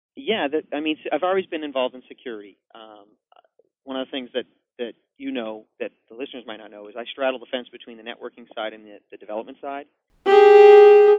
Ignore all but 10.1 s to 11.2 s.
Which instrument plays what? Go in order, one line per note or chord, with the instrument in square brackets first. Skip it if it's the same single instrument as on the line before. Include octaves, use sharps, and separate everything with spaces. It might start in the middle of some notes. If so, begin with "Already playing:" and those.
[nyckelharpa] G4 G#4